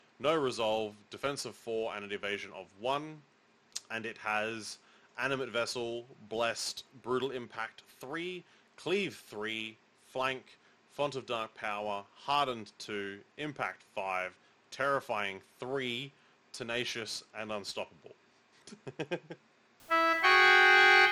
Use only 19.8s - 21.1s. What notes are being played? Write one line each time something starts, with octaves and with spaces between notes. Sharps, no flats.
E4 E5
F#4 G#4 G5 C#6